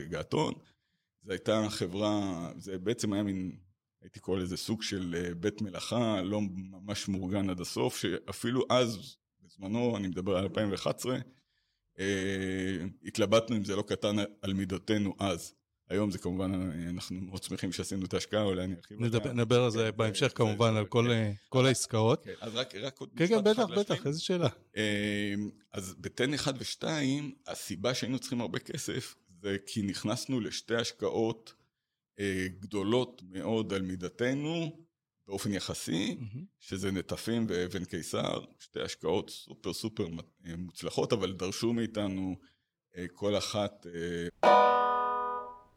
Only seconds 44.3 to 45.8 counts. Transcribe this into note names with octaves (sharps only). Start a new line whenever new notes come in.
G#3 B3 D5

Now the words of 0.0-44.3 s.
געתון, זו הייתה חברה, זה בעצם היה מין, הייתי קורא לזה סוג של בית מלאכה, לא ממש מאורגן עד הסוף, שאפילו אז, בזמנו, אני מדבר על 2011, אה, התלבטנו אם זה לא קטן על מידותינו אז. היום זה כמובן, אנחנו מאוד שמחים שעשינו את ההשקעה, אולי אני ארחיב. נדבר על זה כן, בהמשך כן, כמובן, על כן. כל העסקאות. אז רק עוד משפט אחד להשלים. כן, כן, בטח, בטח, איזה שאלה. אה, אז בתן 1 ו-2, הסיבה שהיינו צריכים הרבה כסף, זה כי נכנסנו לשתי השקעות אה, גדולות מאוד על מידתנו, באופן יחסי, mm-hmm. שזה נטפים ואבן קיסר, שתי השקעות סופר סופר מוצלחות, אבל דרשו מאיתנו אה, כל אחת אה,